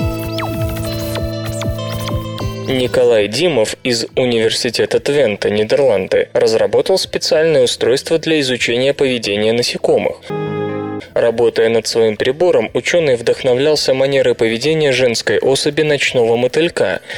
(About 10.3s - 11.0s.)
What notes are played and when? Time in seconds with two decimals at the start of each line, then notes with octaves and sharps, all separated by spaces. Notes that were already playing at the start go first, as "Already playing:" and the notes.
Already playing: G#2 D#3 G3 C4 G#4
10.46 G#2
10.69 C4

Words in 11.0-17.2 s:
Работая над своим прибором, ученый вдохновлялся манерой поведения женской особи ночного мотылька,